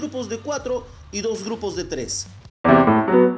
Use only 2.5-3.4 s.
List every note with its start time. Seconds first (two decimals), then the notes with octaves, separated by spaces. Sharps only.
2.64 E2 C3
2.87 A2
3.08 F#3 B3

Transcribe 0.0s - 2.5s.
grupos de 4 y 2 grupos de 3.